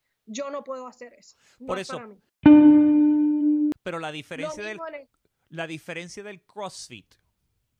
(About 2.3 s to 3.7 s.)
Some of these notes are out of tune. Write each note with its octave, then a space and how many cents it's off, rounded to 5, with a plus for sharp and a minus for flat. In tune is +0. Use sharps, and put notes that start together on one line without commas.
D4 +30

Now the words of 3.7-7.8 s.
pero la diferencia del mismo en el- La diferencia del CrossFit